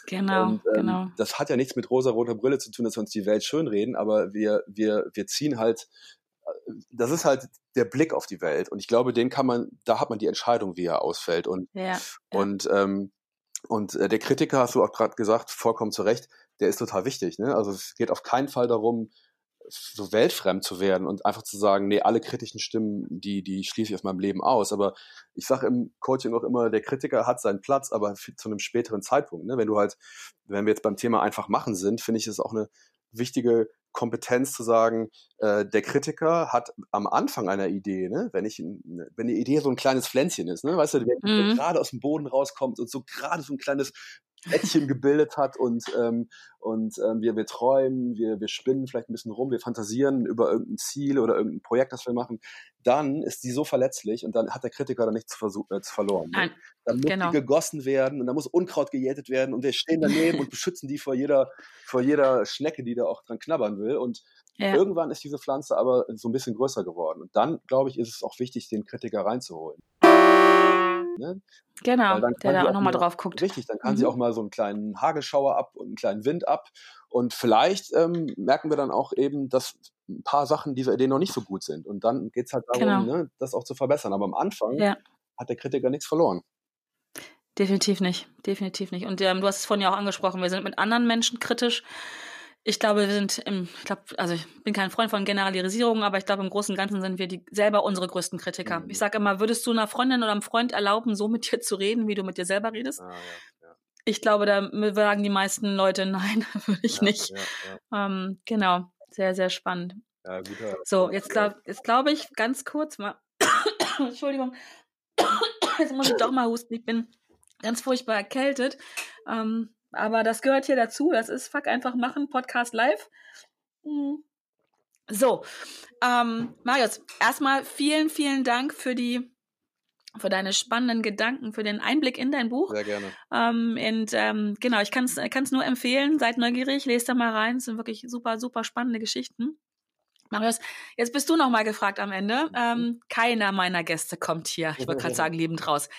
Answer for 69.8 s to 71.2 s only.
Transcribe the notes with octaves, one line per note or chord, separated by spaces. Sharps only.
F#3 E4 F4 G4 D5